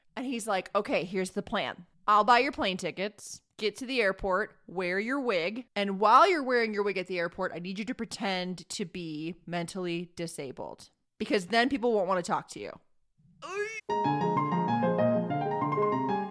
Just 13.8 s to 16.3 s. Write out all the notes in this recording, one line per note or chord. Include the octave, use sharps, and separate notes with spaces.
G#3 A#5
D3 G#5
F3 G#3 A#5
D3 C6
F3 G#3 A#5
A#2 G#5
F3 G#3 C5
A#2 D#5
F3 G#3
D3 F5
G#3 G5
A#5
D3 C6
C6
G#3
C6
C3 A#5
G3 G#5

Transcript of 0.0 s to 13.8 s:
And he's like, okay, here's the plan. I'll buy your plane tickets, get to the airport, wear your wig, and while you're wearing your wig at the airport, I need you to pretend to be mentally disabled because then people won't want to talk to you.